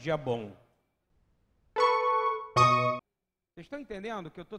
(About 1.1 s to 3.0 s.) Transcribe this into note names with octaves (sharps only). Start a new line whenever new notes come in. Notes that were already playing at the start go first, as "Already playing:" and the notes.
A4 B4 C#6
B2 D#5 C#6 D#6